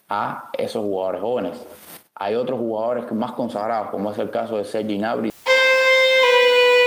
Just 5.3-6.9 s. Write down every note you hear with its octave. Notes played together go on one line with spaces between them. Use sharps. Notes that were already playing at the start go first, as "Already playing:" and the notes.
C5
B4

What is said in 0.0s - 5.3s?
a esos jugadores jóvenes? Hay otros jugadores más consagrados, como es el caso de Sergi Gnabry